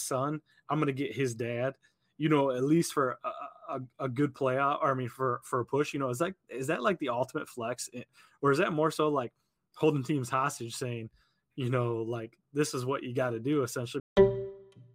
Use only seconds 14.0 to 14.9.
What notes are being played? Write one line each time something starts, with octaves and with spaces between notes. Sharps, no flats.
G3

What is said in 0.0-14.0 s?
son i'm going to get his dad you know at least for a, a, a, good playoff or i mean for for a push you know is that is that like the ultimate flex? Or is that more so like holding teams hostage saying you know, like this is what you got to do essentially?